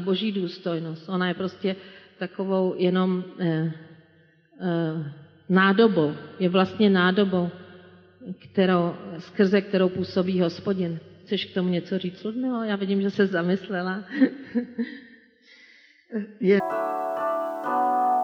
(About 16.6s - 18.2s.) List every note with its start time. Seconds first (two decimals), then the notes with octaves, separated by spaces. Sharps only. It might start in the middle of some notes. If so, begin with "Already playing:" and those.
Already playing: F#3 E4
16.70 A3 D4 E5
17.17 A3 D4 D5
17.64 F#3 B3 D4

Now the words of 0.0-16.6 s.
boží důstojnost. Ona je prostě takovou jenom eh, eh, nádobou, je vlastně nádobou, kterou, skrze kterou působí hospodin. Chceš k tomu něco říct, Ludmilo? Já vidím, že se zamyslela. je